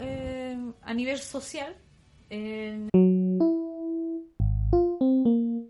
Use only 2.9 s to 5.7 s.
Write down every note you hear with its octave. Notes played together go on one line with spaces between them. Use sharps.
F#3
E4
G#1
F4
C4
A#3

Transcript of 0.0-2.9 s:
eh, a nivel social, en